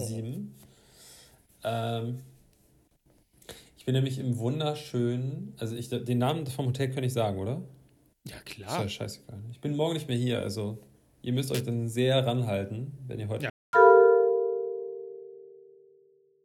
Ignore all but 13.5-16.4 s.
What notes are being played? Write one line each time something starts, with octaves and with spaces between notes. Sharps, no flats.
G4 A4 A#4 F5 B5 F6